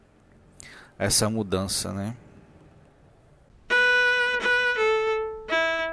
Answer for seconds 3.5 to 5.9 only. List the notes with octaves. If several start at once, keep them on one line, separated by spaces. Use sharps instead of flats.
B4
B4
A4
E4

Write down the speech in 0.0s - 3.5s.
essa mudança, né?